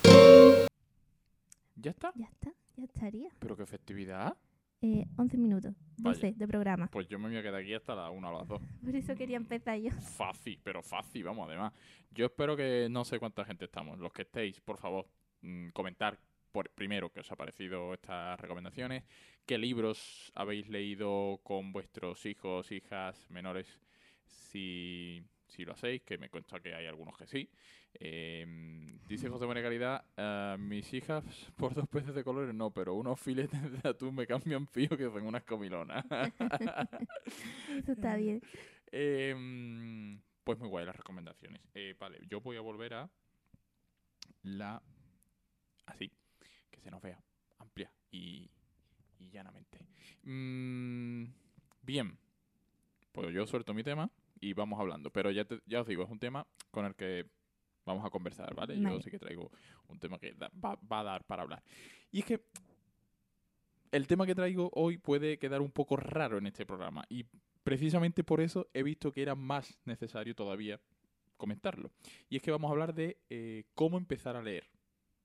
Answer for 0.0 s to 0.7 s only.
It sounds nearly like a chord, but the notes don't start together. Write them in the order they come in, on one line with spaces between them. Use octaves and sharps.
A#4 C5 C4 C#5